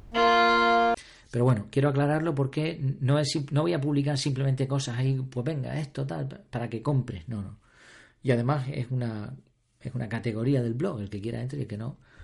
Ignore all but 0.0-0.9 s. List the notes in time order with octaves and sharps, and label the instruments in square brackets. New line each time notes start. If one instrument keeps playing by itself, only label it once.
[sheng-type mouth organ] A#3 [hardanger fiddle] F4